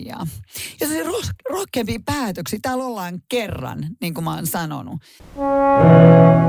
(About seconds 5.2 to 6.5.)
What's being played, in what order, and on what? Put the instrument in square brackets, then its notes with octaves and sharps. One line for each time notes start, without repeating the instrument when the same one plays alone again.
[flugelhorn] C#4
[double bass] B2 E3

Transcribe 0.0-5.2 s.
Ja, ja se ro- rohkeampia päätöksiä. Täällä ollaan kerran, niin kuin mä oon sanonut.